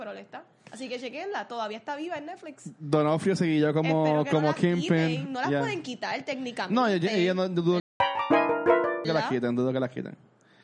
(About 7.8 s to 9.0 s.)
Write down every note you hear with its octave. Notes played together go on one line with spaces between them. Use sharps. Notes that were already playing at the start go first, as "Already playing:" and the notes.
C#5 G5 A#5 B5
A5 A#5 D6
D4 E4 A#4 D#5 G#5 C6
A#4
F4 A#4 B4 E5
D5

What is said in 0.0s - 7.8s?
pero le está. Así que chequenla, todavía está viva en Netflix. Donofrio seguí yo como, como no Kingpin. No las Ya. pueden quitar técnicamente. No, yo, yo- yo no dudo